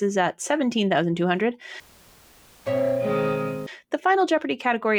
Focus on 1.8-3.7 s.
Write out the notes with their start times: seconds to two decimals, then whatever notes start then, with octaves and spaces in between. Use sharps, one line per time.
2.66 B2 C4 C#5 E5
2.99 D#3 G#3 C4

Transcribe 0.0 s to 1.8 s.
is at 17,200.